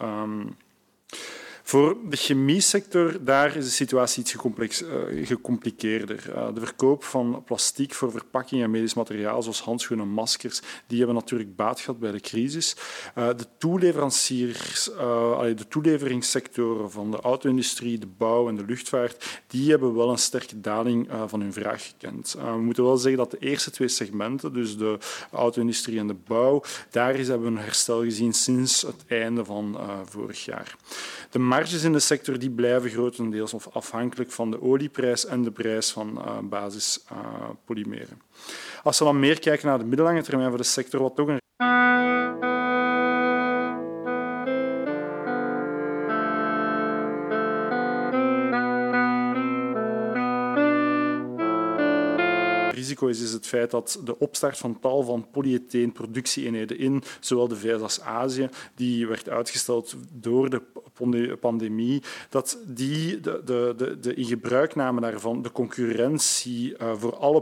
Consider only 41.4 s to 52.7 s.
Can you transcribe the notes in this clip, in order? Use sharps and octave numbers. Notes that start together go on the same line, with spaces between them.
A2 E3 B3
B3
B3
C4
G2 D3 F3 D4
B3
A3
A3
B3
B2 C4
B3
B3
C4
A3
B3
D4
A2 F3 E4
D4
F4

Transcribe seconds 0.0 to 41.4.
Um, voor de chemiesector daar is de situatie iets uh, gecompliceerder. Uh, de verkoop van plastic voor verpakking en medisch materiaal, zoals handschoenen en maskers, die hebben natuurlijk baat gehad bij de crisis. Uh, de toeleveranciers, de toeleveringssectoren van de auto-industrie, de bouw en de luchtvaart, die hebben wel een sterke daling van hun vraag gekend. we moeten wel zeggen dat de eerste twee segmenten, dus de auto-industrie en de bouw, daar is, hebben een herstel gezien sinds het einde van vorig jaar. De marges in de sector die blijven grotendeels of afhankelijk van de olieprijs en de prijs van uh, basispolymeren. Als we dan meer kijken naar de middellange termijn voor de sector, wat toch een